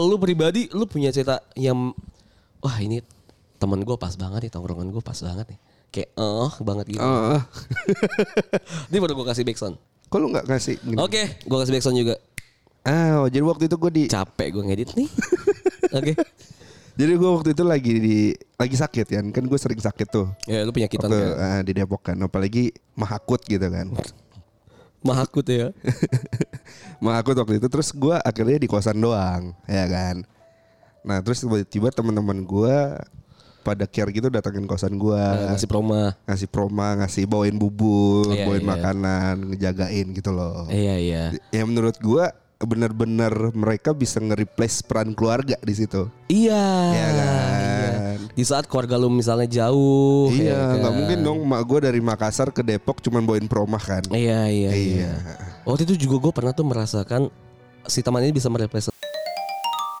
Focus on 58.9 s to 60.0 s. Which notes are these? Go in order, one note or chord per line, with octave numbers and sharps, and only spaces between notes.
D5
D#5
F5
G5
G5
A#5
D#6
D6